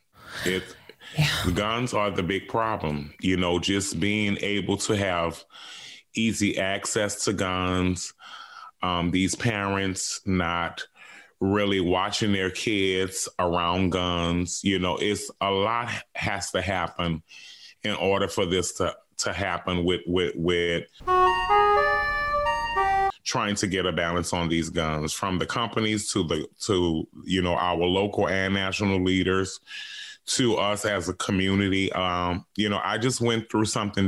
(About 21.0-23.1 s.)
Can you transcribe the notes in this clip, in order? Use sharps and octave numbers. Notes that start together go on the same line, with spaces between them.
F#4
A#5
G#4
D5
A#5
G4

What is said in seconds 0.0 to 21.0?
It yeah. the guns are the big problem. You know, just being able to have easy access to guns, um, these parents not really watching their kids around guns. You know, it's a lot has to happen in order for this to to happen with with with